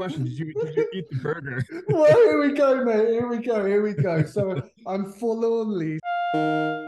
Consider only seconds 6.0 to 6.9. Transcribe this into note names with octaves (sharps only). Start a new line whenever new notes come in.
F5
D#3